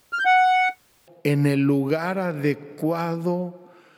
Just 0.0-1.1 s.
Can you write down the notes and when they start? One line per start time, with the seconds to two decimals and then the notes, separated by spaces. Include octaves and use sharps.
0.13 F6
0.19 G6
0.25 F#5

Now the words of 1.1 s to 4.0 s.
en el lugar adecuado